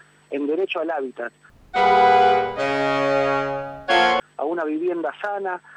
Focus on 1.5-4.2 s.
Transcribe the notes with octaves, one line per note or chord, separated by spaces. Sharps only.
A#2 G3 G#4 B4 F#5
C#3 C#4 D#5
F3 A#3 F4 A4 C#5 F#5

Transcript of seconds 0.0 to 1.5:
en derecho al hábitat,